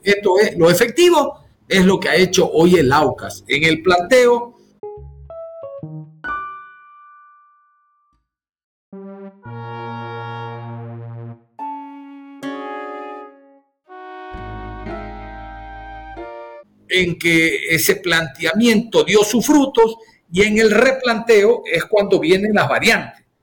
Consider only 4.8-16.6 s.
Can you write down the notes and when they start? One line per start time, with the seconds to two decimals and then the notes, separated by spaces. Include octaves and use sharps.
4.83 G#4
4.97 C#2
5.30 E5
5.63 C#5
5.83 D#3
6.24 D6 F#6
8.93 G3
9.45 A#2 C#4 A#4
11.59 C#4 A5
12.43 C#4 D4 F#4 G#4 D5
13.90 D#4 F#4
14.33 G#1 A2
14.86 G#3 F4 E5 G5
16.17 F4 A#4 D5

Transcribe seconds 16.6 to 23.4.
en que ese planteamiento dio sus frutos y en el replanteo es cuando vienen las variantes,